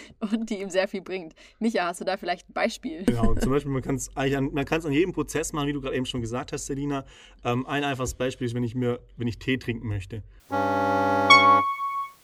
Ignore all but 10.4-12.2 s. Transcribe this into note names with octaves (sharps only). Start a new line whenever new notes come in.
G2 C#4
C#6